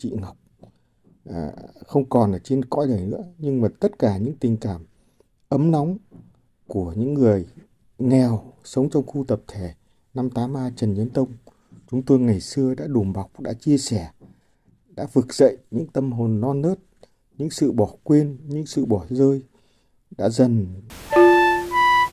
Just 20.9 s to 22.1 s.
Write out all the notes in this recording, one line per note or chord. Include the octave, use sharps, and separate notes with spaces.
F4 D5 A5
B5